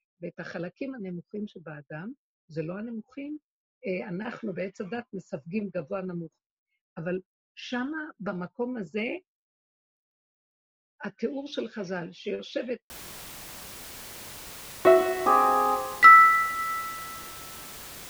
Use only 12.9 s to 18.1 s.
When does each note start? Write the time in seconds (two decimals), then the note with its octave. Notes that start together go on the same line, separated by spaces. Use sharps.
14.85 F#4 E5
15.26 C4 G4 G#4
16.03 E6 B6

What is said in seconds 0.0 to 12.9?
ואת החלקים הנמוכים שבאדם, זה לא הנמוכים, אה, אנחנו בעץ הדת מסווגים גבוה נמוך. אבל שמה, במקום הזה, התיאור של חז"ל, שיושבת,